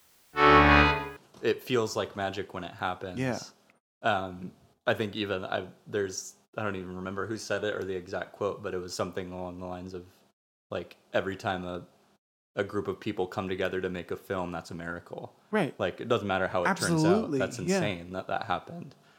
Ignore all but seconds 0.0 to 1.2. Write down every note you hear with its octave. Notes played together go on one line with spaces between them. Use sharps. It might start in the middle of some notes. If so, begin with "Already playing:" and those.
D2 D3 A3 C#4 F#4 A4
G#4 B4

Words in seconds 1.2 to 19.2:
it feels like magic when it happens. Yeah. Um, I think even I there's I don't even remember who said it or the exact quote, but it was something along the lines of like every time a a group of people come together to make a film, that's a miracle. Right. Like it doesn't matter how it Absolutely, turns out. That's yeah. insane that that happened.